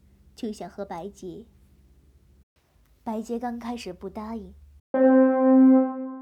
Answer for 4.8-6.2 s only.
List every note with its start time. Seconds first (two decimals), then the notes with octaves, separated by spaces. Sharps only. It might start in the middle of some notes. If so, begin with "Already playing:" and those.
4.94 C4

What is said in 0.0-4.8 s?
就想和白洁。白洁刚开始不答应，